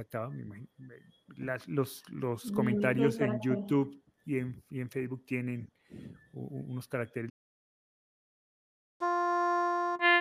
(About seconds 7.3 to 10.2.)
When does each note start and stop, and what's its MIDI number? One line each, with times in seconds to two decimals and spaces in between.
9.01 9.95 65
10.02 10.17 65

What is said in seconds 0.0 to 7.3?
acaba. los, los comentarios en YouTube y en, y en Facebook tienen unos caracteres